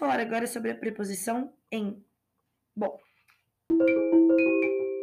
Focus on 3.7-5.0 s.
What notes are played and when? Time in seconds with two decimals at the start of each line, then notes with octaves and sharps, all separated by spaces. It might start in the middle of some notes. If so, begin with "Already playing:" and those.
Already playing: E4
3.80 C5
3.88 D7
3.96 G#4
4.12 E4
4.30 C5
4.39 D#7
4.46 G4
4.62 G4 D7
4.79 G4